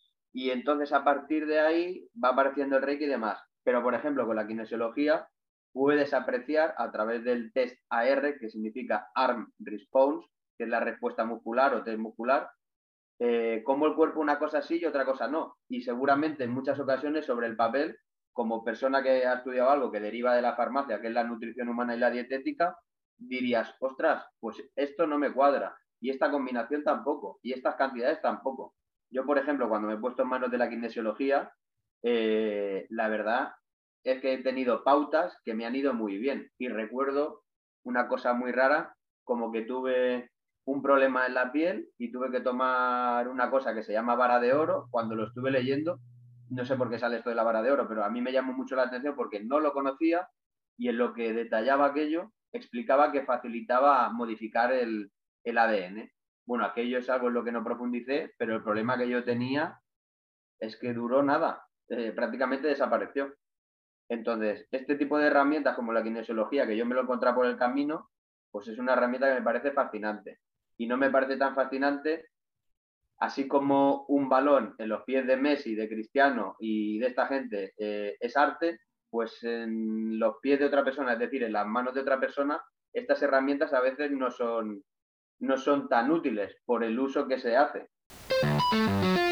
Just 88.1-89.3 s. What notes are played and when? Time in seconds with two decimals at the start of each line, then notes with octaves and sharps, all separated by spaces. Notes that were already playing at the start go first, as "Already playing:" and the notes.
88.31 C5
88.43 D2
88.60 B5
88.72 A3
88.87 G2
89.02 F#3
89.16 F4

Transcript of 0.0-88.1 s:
y entonces a partir de ahí va apareciendo el reiki y demás. Pero, por ejemplo, con la kinesiología, puedes apreciar a través del test AR, que significa Arm Response, que es la respuesta muscular o test muscular, eh, cómo el cuerpo una cosa sí y otra cosa no. Y seguramente en muchas ocasiones sobre el papel, como persona que ha estudiado algo que deriva de la farmacia, que es la nutrición humana y la dietética, dirías, ostras, pues esto no me cuadra. Y esta combinación tampoco. Y estas cantidades tampoco. Yo, por ejemplo, cuando me he puesto en manos de la kinesiología, eh, la verdad es que he tenido pautas que me han ido muy bien. Y recuerdo una cosa muy rara, como que tuve un problema en la piel y tuve que tomar una cosa que se llama vara de oro. Cuando lo estuve leyendo, no sé por qué sale esto de la vara de oro, pero a mí me llamó mucho la atención porque no lo conocía y en lo que detallaba aquello explicaba que facilitaba modificar el, ADN. Bueno, aquello es algo en lo que no profundicé, pero el problema que yo tenía es que duró nada, eh, prácticamente desapareció. Entonces, este tipo de herramientas como la kinesiología, que yo me lo encontré por el camino, pues es una herramienta que me parece fascinante y no me parece tan fascinante, así como un balón en los pies de Messi, de Cristiano y de esta gente eh, es arte, pues en los pies de otra persona, es decir, en las manos de otra persona, estas herramientas a veces no son, no son tan útiles por el uso que se hace.